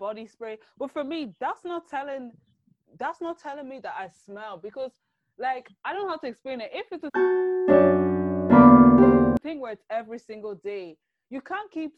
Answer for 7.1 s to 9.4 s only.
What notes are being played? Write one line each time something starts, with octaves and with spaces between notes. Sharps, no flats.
F#4 A5 G6
F#2 D4
E2 D3 A#3 B5 D6
G4 C5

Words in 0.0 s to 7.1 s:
body spray. But for me, that's not telling that's not telling me that I smell because like I don't know how to explain it. If it's a